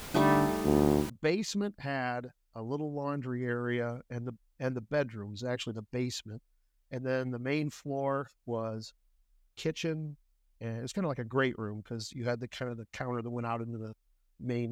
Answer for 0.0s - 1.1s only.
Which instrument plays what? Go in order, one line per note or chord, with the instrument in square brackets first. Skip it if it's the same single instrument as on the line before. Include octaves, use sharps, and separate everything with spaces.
[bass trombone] D3 [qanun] G3 A3 D#4
[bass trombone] D2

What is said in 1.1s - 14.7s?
basement had a little laundry area and the and the bedrooms, actually the basement. And then the main floor was kitchen and it's kind of like a great room because you had the kind of the counter that went out into the main